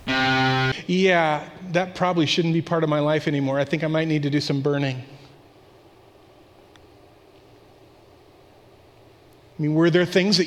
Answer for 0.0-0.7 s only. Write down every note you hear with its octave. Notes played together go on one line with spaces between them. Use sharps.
C3